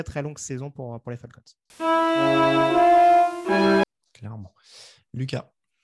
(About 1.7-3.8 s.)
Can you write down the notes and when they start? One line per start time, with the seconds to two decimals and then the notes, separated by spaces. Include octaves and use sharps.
1.81 E4
2.16 C#3
2.70 F4
3.46 G3 E4 G#5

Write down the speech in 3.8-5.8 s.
Clairement. Lucas.